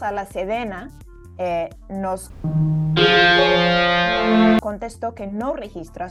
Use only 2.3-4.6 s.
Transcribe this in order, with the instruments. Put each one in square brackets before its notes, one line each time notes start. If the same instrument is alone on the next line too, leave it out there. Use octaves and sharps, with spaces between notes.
[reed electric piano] D#3
[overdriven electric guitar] F3 [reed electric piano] F4 G#4
[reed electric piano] C#5 G#5
[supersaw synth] A3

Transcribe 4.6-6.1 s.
contestó que no registra